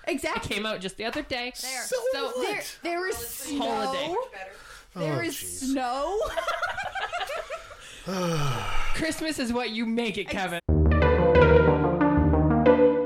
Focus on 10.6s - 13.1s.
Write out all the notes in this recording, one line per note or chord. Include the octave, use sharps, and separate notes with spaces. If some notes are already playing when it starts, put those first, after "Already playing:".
D#2
D#2
D5
D3 B4
F3
D#2 B4
A#4
D#2
A#4
D3
F3
D4
D#2
D#3
A#3
D4 B4